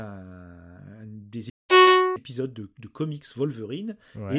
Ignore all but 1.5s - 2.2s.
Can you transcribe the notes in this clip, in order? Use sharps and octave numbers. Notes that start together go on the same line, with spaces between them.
F#4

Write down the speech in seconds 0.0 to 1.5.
un- des